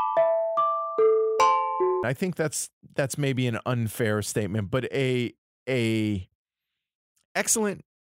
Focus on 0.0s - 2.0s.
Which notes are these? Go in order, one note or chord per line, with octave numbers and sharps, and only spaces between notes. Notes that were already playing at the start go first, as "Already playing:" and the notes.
Already playing: A5 B5 D6
E5
D6
A4
C5 A5 C6
F#4